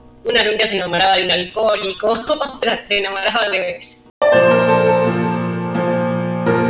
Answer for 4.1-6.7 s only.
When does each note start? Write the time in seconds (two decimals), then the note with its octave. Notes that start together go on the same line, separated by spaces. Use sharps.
4.22 D5
4.32 A#2 F3 C5
4.51 A#4
4.68 A4
4.86 A4
5.04 A#2 F3
5.74 A#2 F3
6.46 A#2 F3 A#4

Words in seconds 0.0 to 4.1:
una rubia se enamoraba de un alcohólico, otra se enamoraba de,